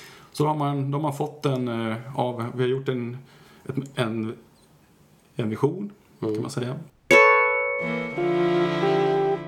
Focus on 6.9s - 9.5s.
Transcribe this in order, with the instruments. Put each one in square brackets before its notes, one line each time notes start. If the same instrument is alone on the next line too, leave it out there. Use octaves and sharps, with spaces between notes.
[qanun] A4 B4 C#5 [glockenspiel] C#7
[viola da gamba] E3 A#3
[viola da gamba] D3 F3 E4 [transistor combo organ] F4
[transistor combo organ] G4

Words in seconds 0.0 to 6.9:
Så då har man, då har man fått en eh, av, vi har gjort en, en, en vision kan man säga.